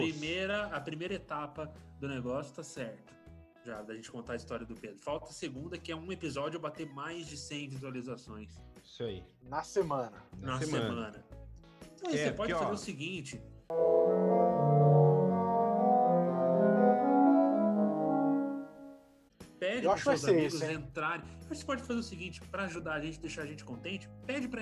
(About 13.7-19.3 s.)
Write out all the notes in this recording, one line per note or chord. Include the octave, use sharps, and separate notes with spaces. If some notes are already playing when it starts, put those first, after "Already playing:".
Already playing: E3
F2
F#3
A#3
D3
F#2
F#3
A#3
G#3
B3
F3
C3
G#3
B3
C#4
E4
G#3
D#3
C#4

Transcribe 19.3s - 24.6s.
pede para seus amigos hein? entrarem. Você pode fazer o seguinte: para ajudar a gente, deixar a gente contente, pede para